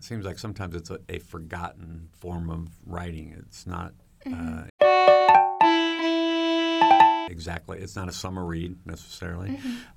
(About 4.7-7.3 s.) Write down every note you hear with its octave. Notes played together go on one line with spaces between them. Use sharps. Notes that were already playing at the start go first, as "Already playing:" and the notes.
F#4 D5
D5
A5
G5
E4 A5
E4
A5
G5
A5